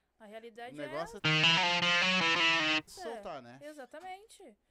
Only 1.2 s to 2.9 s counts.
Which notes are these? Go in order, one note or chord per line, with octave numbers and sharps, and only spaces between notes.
D#3
E3
F#3
F3
F3
F#3
E3
F3
E3
D#3